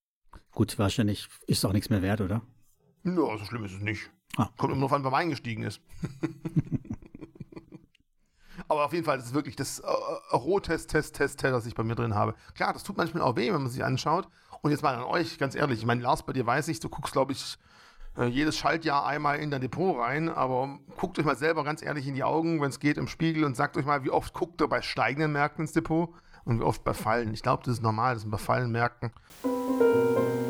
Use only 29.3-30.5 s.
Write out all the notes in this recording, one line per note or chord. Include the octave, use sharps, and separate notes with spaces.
C4 B4
C4
A#4
B2
B2 C5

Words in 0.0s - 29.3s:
Gut, wahrscheinlich ist auch nichts mehr wert, oder? Ja, so schlimm ist es nicht. Ah. Kommt immer noch an, wann man eingestiegen ist. Aber auf jeden Fall, das ist wirklich das äh, äh Rohtest, Test, Test, Test, das ich bei mir drin habe. Klar, das tut manchmal auch weh, wenn man sich anschaut. Und jetzt mal an euch, ganz ehrlich, ich meine, Lars, bei dir weiß ich, du guckst, glaube ich, äh, jedes Schaltjahr einmal in dein Depot rein, aber guckt euch mal selber ganz ehrlich in die Augen, wenn es geht, im Spiegel und sagt euch mal, wie oft guckt ihr bei steigenden Märkten ins Depot und wie oft bei Fallen. Ich glaube, das ist normal, dass man bei Fallen Märkten